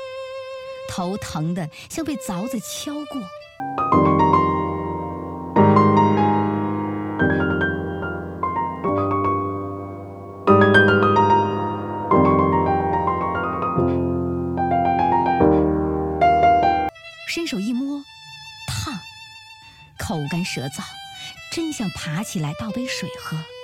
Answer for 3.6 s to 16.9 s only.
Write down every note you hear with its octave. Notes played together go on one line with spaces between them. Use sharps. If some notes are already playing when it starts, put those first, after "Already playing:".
Already playing: C#3 G5
D#6
F2 D#3 G3 C6
C#6
A#5
C6
G#2 D#3 G3 A#5
C6
A#5
G#5
F2 D#3 G3 G6
G#6
F6
F6
G6
F6
C6
A#5
G2 G3 C#6
D#6
C#6
C#6
G#2 G3 D#6
G#6
G6
F6
D#6
A#5
A#5
F2 D#3 G3 C6
C#6
C6
A#5
G5
G5
A#5
C6
C#6
F6
D#6
C#6
D#6
F2 C3 F3
G5
F5
G5
G#5
A#5
G5
D#2 D#3 G3
F5
F5
G5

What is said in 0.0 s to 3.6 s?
头疼的像被凿子敲过，